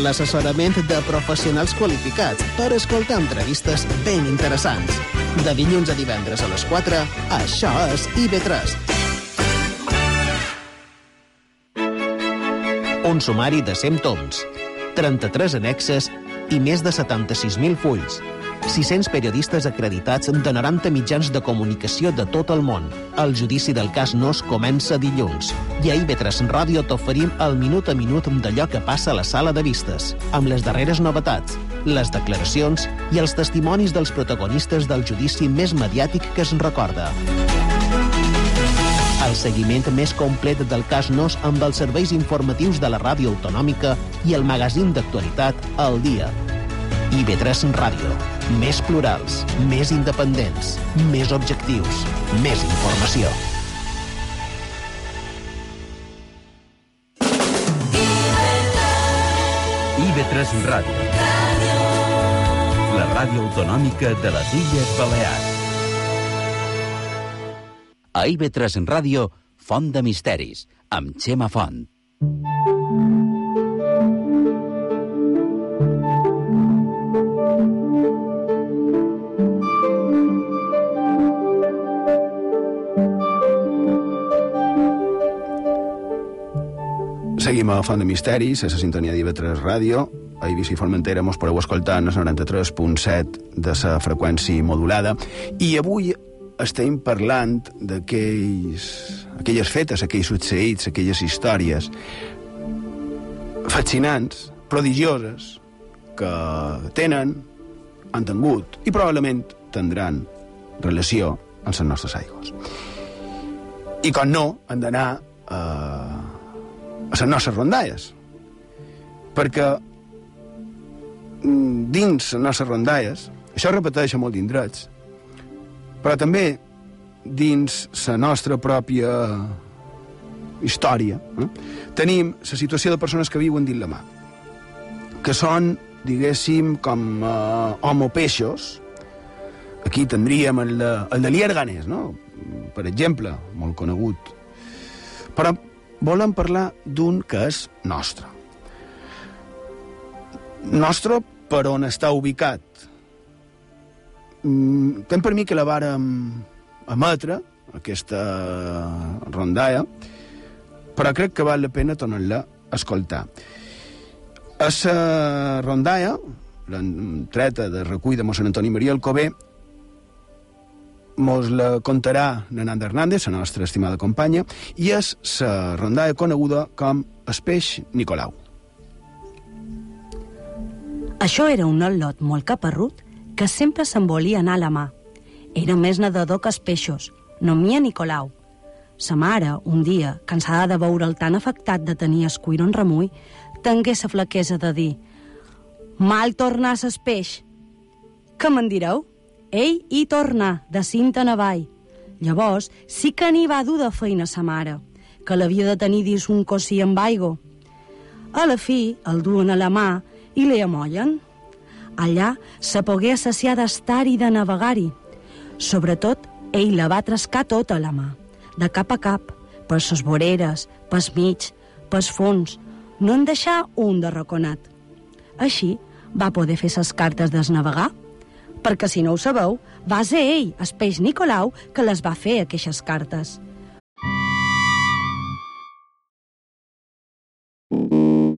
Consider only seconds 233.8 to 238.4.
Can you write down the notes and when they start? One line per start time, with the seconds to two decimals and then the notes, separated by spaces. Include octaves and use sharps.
234.03 F#1 C3 G3 B5 C#6 D6
237.71 D1
237.91 D#2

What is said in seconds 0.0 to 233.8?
l'assessorament de professionals qualificats, per escoltar entrevistes ben interessants. De dilluns a divendres a les 4, això és IB3. Un sumari de 100 toms, 33 annexes i més de 76.000 fulls. 600 periodistes acreditats de 90 mitjans de comunicació de tot el món. El judici del cas Nos comença dilluns. I a IB3 Ràdio t'oferim el minut a minut d'allò que passa a la sala de vistes, amb les darreres novetats, les declaracions i els testimonis dels protagonistes del judici més mediàtic que es recorda. El seguiment més complet del cas Nos amb els serveis informatius de la ràdio autonòmica i el magazín d'actualitat al dia. IB3 Ràdio. Més plurals, més independents, més objectius, més informació. IB3 Ràdio. Ràdio Autonòmica de les Illes Balears. A IB3 Ràdio, Font de Misteris, amb Xema Font. Seguim a Font de Misteris, a la sintonia d'IV3 Ràdio. A Eivissa i Formentera mos podeu escoltar en el 93.7 de la freqüència modulada. I avui estem parlant d'aquells aquelles fetes, aquells succeïts, aquelles històries fascinants, prodigioses, que tenen, han tingut i probablement tindran relació amb les nostres aigües. I com no, han d'anar eh, a les nostres rondalles. Perquè mm, dins les nostres rondalles, això repeteix a molt d'indrets, però també dins la nostra pròpia història eh? tenim la situació de persones que viuen dins la mà que són, diguéssim, com uh, homopeixos aquí tindríem el de, el de Lierganes, no? per exemple, molt conegut però volem parlar d'un que és nostre nostre per on està ubicat mm, per mi que la vàrem emetre aquesta rondalla però crec que val la pena tornar-la a escoltar a la rondalla l'entreta de recull de mossèn Antoni Maria Alcobé mos la contarà Nananda Hernández, la nostra estimada companya, i és la rondalla coneguda com Espeix Nicolau. Això era un al·lot molt caparrut que sempre se'n volia anar a la mà. Era més nedador que els peixos, no mia Nicolau. Sa mare, un dia, cansada de veure'l tan afectat de tenir escuir en remull, tengué sa flaquesa de dir «Mal tornar a peix». «Què me'n direu?» Ell hi torna, de cinta en avall. Llavors, sí que n'hi va dur de feina sa mare, que l'havia de tenir dins un cosí amb aigua. A la fi, el duen a la mà i li amollen. Allà se pogué assaciar d'estar-hi de navegar-hi. Sobretot, ell la va trascar tota la mà, de cap a cap, per ses voreres, pels mig, pels fons, no en deixar un de raconat. Així, va poder fer ses cartes desnavegar, perquè si no ho sabeu, va ser ell, el peix Nicolau, que les va fer, aquestes cartes.